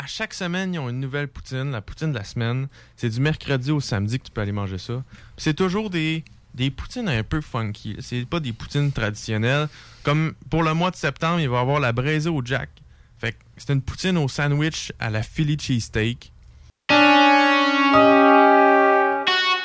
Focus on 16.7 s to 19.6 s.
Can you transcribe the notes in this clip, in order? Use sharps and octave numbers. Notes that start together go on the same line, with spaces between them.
C#4 D4
G4 D#5 D#6
F#4